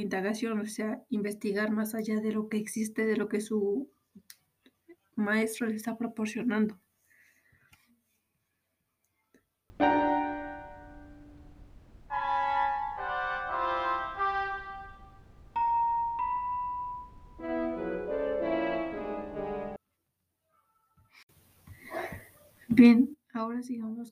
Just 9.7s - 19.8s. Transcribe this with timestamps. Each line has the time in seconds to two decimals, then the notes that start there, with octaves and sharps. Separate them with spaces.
9.80 D4 F#5 G5 A#5
12.11 C#4 G#5 A5 B5
12.97 G3 G4 C5 D5 F#5
13.49 C4 E4 F4 G4 C5
14.16 G4
15.56 A#5
16.19 B5
17.39 B3 E4
17.75 F3 F#3 G#4 B4
18.07 G#3 C#4 A4 C5 D5
18.41 F3 A#3 C4 C#4 E4
18.92 D2 G#2 G3 G#3 D4 G#4
19.33 D3 G3 G#3